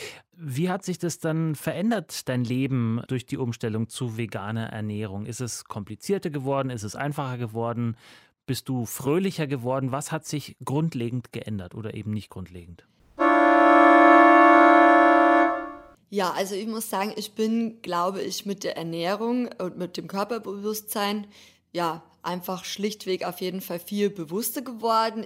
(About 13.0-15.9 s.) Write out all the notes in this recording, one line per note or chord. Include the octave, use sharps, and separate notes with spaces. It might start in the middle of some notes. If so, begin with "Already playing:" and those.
D4 E4 F4 C#5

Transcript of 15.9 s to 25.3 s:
Ja, also ich muss sagen, ich bin, glaube ich, mit der Ernährung und mit dem Körperbewusstsein ja einfach schlichtweg auf jeden Fall viel bewusster geworden.